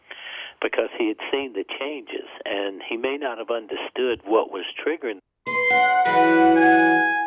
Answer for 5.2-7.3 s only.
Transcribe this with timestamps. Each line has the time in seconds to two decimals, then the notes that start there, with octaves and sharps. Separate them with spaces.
5.47 B4 C6
5.70 F#2 F#5
6.05 E3 F#3 G#3 B4
6.56 G#5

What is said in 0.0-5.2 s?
Because he had seen the changes and he may not have understood what was triggering